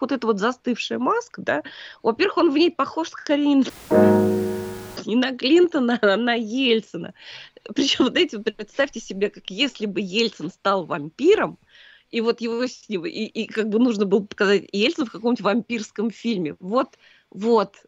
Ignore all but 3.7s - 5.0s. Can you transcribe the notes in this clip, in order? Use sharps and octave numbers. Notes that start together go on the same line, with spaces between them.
G#2 F#3 A#3 D#4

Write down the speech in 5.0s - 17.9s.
не на Клинтона, а на Ельцина. Причем, вот эти, представьте себе, как если бы Ельцин стал вампиром, и вот его с ним, и, и как бы нужно было показать Ельцин в каком-нибудь вампирском фильме. Вот, вот